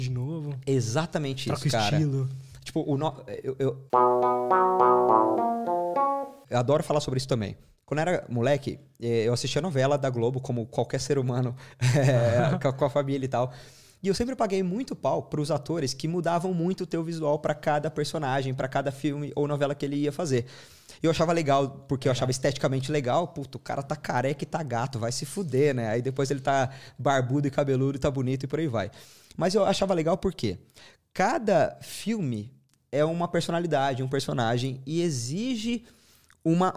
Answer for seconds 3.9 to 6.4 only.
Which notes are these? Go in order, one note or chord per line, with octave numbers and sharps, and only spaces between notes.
B2
B3
F#3
B2
A2
A#3
F3
C#4